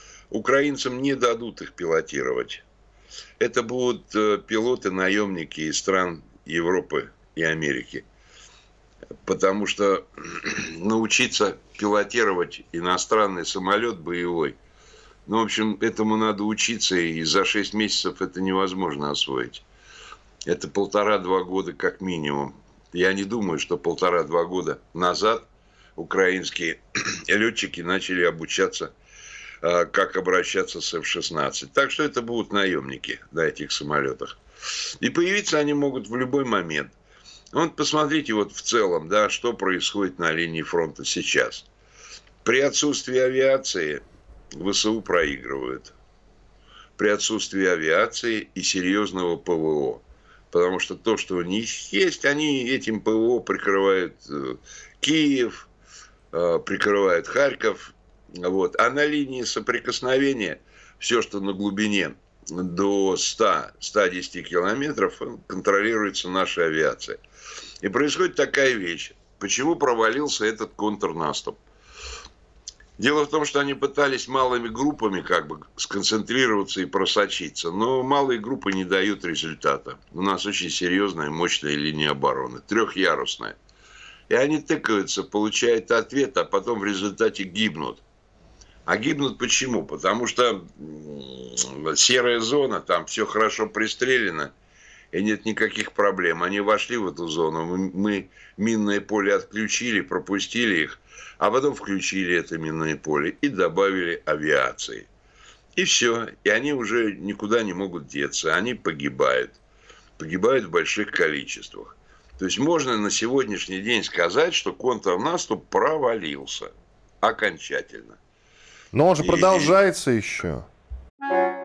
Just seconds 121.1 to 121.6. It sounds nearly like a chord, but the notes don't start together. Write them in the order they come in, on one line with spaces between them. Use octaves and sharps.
C#4 F4 F#3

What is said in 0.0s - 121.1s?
украинцам не дадут их пилотировать. Это будут э, пилоты-наемники из стран Европы и Америки. Потому что научиться пилотировать иностранный самолет боевой, ну, в общем, этому надо учиться, и за 6 месяцев это невозможно освоить. Это полтора-два года как минимум. Я не думаю, что полтора-два года назад украинские летчики начали обучаться, а, как обращаться с F-16. Так что это будут наемники на этих самолетах. И появиться они могут в любой момент. Вот посмотрите вот в целом, да, что происходит на линии фронта сейчас. При отсутствии авиации ВСУ проигрывают. При отсутствии авиации и серьезного ПВО. Потому что то, что у них есть, они этим ПВО прикрывают э, Киев, Э, прикрывает Харьков. Вот. А на линии соприкосновения все, что на глубине до 100-110 километров, контролируется нашей авиацией. И происходит такая вещь. Почему провалился этот контрнаступ? Дело в том, что они пытались малыми группами как бы сконцентрироваться и просочиться, но малые группы не дают результата. У нас очень серьезная, мощная линия обороны, трехярусная. И они тыкаются, получают ответ, а потом в результате гибнут. А гибнут почему? Потому что серая зона, там все хорошо пристрелено, и нет никаких проблем. Они вошли в эту зону, мы, минное поле отключили, пропустили их, а потом включили это минное поле и добавили авиации. И все. И они уже никуда не могут деться. Они погибают. Погибают в больших количествах. То есть можно на сегодняшний день сказать, что контрнаступ провалился окончательно. Но он же и, продолжается и... еще.